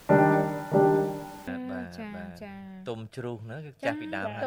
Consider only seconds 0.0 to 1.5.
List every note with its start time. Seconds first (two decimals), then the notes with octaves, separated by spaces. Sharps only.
0.09 D#3 G3 D4
0.71 D#3 G3 D4 G4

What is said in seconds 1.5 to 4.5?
បាទចាចាទុំជ្រុះណាគឺចាស់ពីដើម